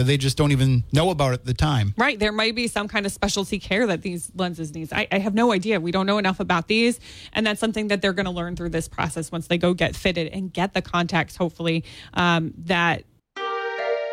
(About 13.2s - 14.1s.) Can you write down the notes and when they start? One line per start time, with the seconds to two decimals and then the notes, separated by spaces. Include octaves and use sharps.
13.36 G4 A#4
13.78 D5 E5 F5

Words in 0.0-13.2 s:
they just don't even know about at the time. Right. There might be some kind of specialty care that these lenses needs. I, I have no idea. We don't know enough about these. And that's something that they're going to learn through this process once they go get fitted and get the contacts, hopefully, um, that